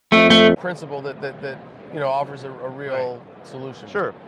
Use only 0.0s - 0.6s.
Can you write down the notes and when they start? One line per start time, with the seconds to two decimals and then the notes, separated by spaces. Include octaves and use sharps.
0.12 F2 A3
0.30 A3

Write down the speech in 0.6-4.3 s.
principled that that, that you know offers a, a real solution. Sure.